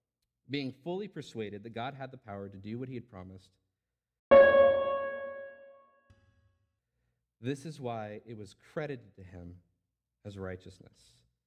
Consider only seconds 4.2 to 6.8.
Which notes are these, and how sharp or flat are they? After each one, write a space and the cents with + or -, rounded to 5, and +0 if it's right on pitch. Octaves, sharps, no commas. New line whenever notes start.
C#5 -10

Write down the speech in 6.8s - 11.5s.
this is why it was credited to him as righteousness.